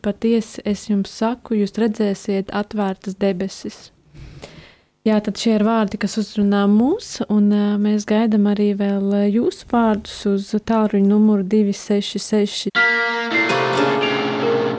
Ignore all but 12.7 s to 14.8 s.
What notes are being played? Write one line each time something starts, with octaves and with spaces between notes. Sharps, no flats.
A#3 F6 B6
A#2 A3 E4 C7
C3 A#3 B4 C#6 D#7
C#3 D4 A5
A2 C3 D7 F7
A#4